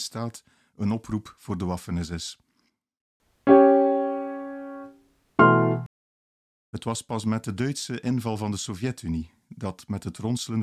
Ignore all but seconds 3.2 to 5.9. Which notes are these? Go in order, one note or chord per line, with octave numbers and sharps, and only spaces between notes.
C#4 G4 C#5
B2 E3 A3 C6 F6